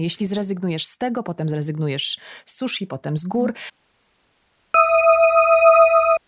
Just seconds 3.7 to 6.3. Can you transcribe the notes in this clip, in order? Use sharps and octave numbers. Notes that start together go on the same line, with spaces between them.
E5 D#6